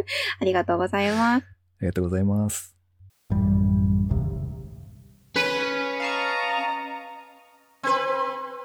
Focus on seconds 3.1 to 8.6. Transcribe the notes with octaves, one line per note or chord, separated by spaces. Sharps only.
A1 F#2 G3
D1 G#1 D#2 C3
C#4 B4
D#5 F5 A5 A#5 C#6
C4 B4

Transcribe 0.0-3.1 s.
ありがとうございます。ありがとうございます。